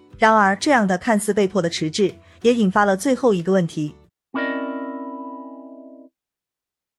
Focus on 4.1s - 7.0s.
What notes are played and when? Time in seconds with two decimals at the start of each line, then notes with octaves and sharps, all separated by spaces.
4.34 C4 C#4 E4 A#4 D5 D#5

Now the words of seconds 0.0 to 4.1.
然而，这样的看似被迫的迟滞，也引发了最后一个问题，